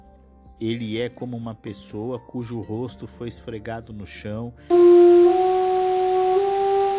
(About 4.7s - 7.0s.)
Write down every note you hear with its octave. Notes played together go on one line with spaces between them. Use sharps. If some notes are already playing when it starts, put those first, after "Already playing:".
Already playing: F4
F#4
G4